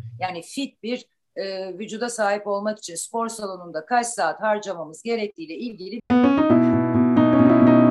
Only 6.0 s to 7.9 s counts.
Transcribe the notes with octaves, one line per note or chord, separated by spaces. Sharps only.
B3
C#4
D#4
B2 E4
B2
B2
B2 D#4
C#4
B2
D#4
E4
B2
D#4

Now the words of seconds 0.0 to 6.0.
Yani fit bir e, vücuda sahip olmak için spor salonunda kaç saat harcamamız gerektiğiyle ilgili